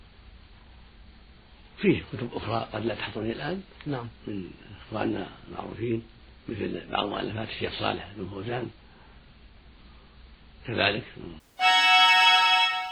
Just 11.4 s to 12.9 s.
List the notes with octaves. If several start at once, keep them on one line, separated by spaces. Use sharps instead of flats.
F#5 A#5 E6 G#6